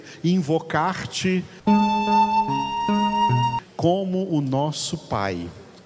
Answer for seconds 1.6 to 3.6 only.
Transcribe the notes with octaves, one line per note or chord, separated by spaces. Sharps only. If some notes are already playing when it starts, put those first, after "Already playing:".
G#3 A5
G#3
C#3 A#5
G#3
B2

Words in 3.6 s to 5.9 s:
como o nosso Pai.